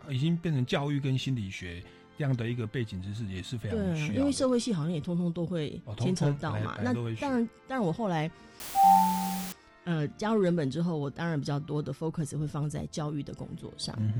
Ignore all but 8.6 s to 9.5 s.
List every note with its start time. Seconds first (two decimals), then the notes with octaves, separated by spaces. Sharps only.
8.75 G5
8.83 F#3 A5